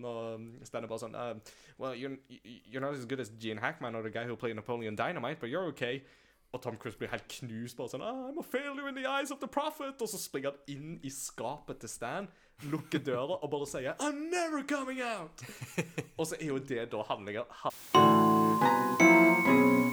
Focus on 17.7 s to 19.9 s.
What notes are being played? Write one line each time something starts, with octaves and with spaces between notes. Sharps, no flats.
A2 D3 E3 F#4 C6
C2 B2 B4 G#5 A#5
F3 F#3 A#3 E4 C#7
F#2 B2 C4 C#4 G#4 B5